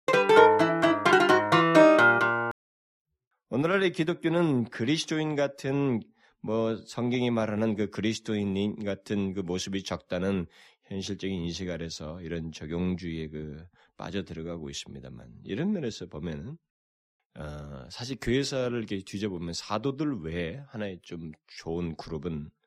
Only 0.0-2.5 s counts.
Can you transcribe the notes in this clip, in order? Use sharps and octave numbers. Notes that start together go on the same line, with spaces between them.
C5
G3 B4
A4
G#2 A#4
E3 E4
G#2 E4
G3 F4
F#4
F4
G#2 F#4
E3 F4
G3 D#4
A#2
A#2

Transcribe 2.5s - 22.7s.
오늘날의 기독교는 그리스도인 같은 뭐 성경이 말하는 그 그리스도인 같은 그 모습이 적다는 현실적인 인식 아래서 이런 적용주의에 그 빠져 들어가고 있습니다만 이런 면에서 보면은 어, 사실 교회사를 이렇게 뒤져보면 사도들 외에 하나의 좀 좋은 그룹은